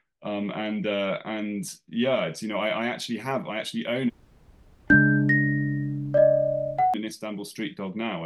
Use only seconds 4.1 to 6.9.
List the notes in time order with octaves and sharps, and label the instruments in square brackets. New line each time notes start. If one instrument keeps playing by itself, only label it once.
[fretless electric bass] C#3 G#3 D4 [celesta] G6
[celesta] A#6
D5 D#5
F#5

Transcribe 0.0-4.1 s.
Um, and uh, and yeah, it's you know I, I, actually have I actually own